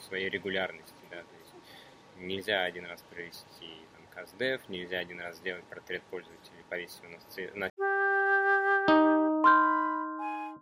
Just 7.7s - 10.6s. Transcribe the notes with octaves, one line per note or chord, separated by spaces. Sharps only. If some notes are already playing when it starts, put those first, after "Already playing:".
G4
D#4
B5 C6 F6 G6
G#5